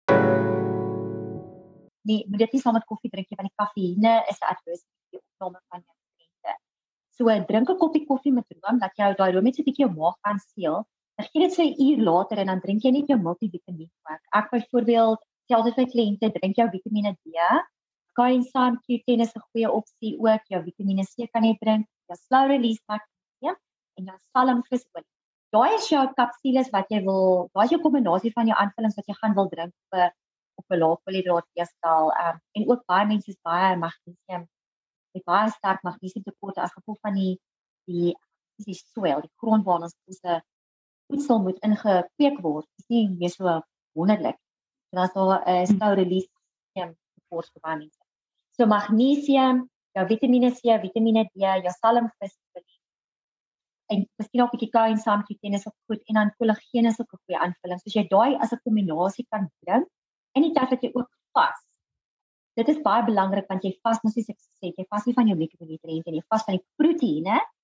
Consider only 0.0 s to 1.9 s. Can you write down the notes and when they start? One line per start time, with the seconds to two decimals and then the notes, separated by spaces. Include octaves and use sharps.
0.09 A2 C#3 F#3 G3 F#4 B4